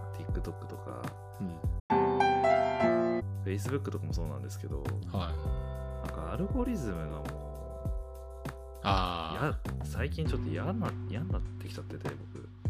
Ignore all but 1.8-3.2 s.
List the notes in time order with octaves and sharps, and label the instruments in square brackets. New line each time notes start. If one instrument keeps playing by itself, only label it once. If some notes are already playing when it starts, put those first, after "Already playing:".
[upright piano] E2 C3 G3 A5
G5
E5
F5
A#2 F3 E5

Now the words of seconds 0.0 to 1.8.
TikTok とか うん。